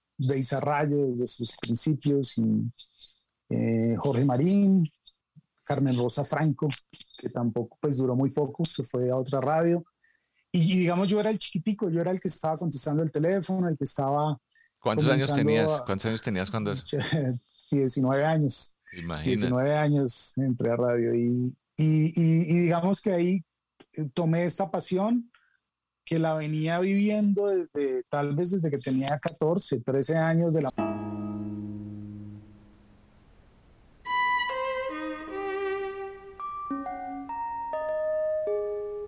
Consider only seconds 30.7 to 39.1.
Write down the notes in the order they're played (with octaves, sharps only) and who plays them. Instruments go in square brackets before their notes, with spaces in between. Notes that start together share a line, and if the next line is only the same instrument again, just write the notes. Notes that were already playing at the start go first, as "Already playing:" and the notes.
[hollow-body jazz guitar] G#2 E4
[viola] B5
C5
D#4
G4
[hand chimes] D6
C#4
F#5
A#5
D#5
D#5
G#4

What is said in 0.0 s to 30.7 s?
Deisa Rayo desde sus principios y eh, Jorge Marín, Carmen Rosa Franco, que tampoco pues duró muy poco, se fue a otra radio. Y, digamos, yo era el chiquitico, yo era el que estaba contestando el teléfono, el que estaba... ¿Cuántos años tenías? ¿Cuántos años tenías cuando eso? 19 años. Imagínate. 19 años entré a radio y, y, y, digamos que ahí eh, tomé esta pasión que la venía viviendo desde, tal vez desde que tenía 14, 13 años de la